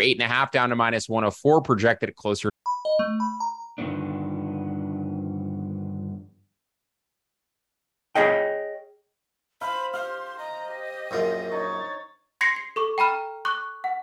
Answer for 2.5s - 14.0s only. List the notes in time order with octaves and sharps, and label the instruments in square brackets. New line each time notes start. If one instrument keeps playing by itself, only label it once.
[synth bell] B5
D#5
A3
B5
A#5
[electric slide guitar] G2 D3 D#3 F3 B3 D4
[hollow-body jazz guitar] G#4 C#5 D#5 G5
[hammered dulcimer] C5 F5 C6 [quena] B5
[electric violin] G4 [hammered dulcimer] F5 [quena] C6
[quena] D#5 [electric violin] A#5
[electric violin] G4
[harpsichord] A#1 F#2 F4
[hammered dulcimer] D#4 [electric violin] C#5 A6
[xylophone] C6 G#6 A#6 C7 C#7
C7
A4 C#6 D6
G5 A#5 B5 F6
C#6 D6 F#6
F#5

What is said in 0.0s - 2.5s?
eight and a half down to minus 104, projected closer